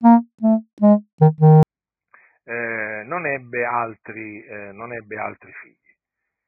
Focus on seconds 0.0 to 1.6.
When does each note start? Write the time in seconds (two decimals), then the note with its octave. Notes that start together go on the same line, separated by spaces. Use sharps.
0.04 A#3
0.43 A3
0.82 G#3
1.21 D#3
1.40 D#3